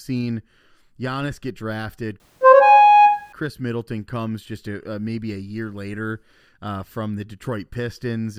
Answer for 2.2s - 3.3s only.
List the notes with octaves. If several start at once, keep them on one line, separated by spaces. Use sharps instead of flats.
C5
C#5
G#5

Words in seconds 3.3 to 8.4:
Khris Middleton comes just a, uh, maybe a year later uh, from the Detroit Pistons,